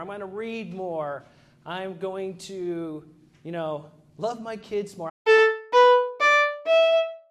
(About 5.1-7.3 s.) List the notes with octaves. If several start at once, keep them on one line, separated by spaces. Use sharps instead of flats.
A4
B4
D5
E5